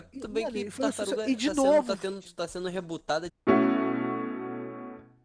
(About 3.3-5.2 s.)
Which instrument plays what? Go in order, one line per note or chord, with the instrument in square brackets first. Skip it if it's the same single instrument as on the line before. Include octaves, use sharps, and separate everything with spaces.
[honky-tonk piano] B2 A3 C#4 E4 F#4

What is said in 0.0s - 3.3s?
também Mano, que Tartaruga sucesso- e de tá, novo- Sendo, tá, tendo, tá sendo rebutada